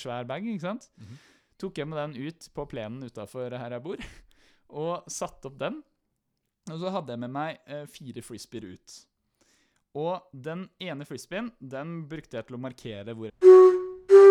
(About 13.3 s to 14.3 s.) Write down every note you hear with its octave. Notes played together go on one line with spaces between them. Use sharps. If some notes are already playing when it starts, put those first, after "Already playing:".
F#4
G4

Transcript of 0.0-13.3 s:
svær bag, ikke sant? Mhm. Tok jeg med den ut på plenen utafor her jeg bor, og satte opp den. Og så hadde jeg med meg uh, fire frisbeer ut. Og den ene frisbeen den brukte jeg til å markere hvor